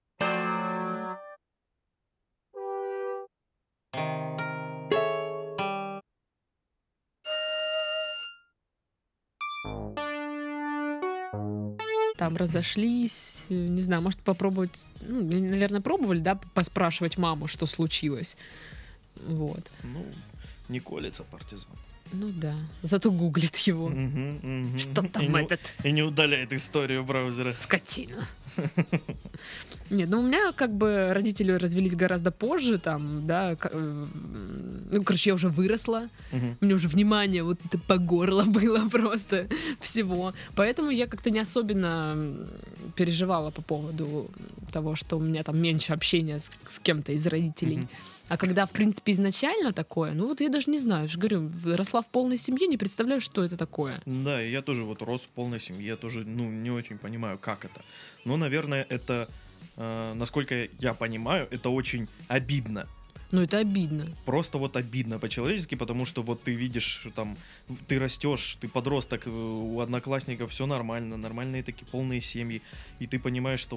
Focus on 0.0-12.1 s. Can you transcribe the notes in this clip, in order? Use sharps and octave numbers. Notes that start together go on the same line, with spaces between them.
F3 F#3 A3 F#4 C5 D5 G5 A5
G4 B4
C3 D#3
A#4
G#4 A4 C#5 E5
G3
D#5 F6
D6
G#1
D4
F#4
G#2
A4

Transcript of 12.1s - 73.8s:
там разошлись, э, не знаю, может попробовать, ну, наверное, пробовали, да, поспрашивать маму, что случилось. Вот. Ну, не колется партизан. Ну да. Зато гуглит его. Мгм, мгм. Что И там не- этот И не удаляет историю браузера. скотина? Нет, ну у меня как бы родители развелись гораздо позже, там, да, э, ну, короче, я уже выросла, Мгм. у меня уже внимание вот это по горло было просто всего. Поэтому я как-то не особенно переживала по поводу того, что у меня там меньше общения с, с кем-то из родителей. Мгм. А когда, в принципе, изначально такое, ну вот я даже не знаю, я же говорю, росла в полной семье, не представляю, что это такое. Да, я тоже вот рос в полной семье, тоже, ну, не очень понимаю, как это. Но, наверное, это, э, насколько я понимаю, это очень обидно. Ну это обидно. Просто вот обидно по-человечески, потому что вот ты видишь, там, ты растешь, ты подросток, э, у одноклассников все нормально, нормальные такие полные семьи, и ты понимаешь, что